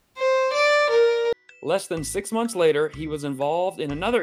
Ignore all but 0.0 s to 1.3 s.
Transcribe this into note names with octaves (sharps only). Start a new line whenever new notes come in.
C5
D5
A#4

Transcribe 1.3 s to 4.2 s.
Less than six months later, he was involved in another